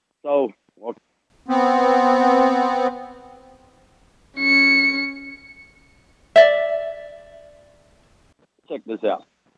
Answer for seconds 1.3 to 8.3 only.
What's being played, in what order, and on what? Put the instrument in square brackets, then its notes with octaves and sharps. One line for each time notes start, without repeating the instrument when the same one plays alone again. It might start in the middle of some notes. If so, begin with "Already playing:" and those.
[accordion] B3 C4
[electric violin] C#4 C#7
[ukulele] D5 E5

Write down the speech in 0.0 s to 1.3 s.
So, well,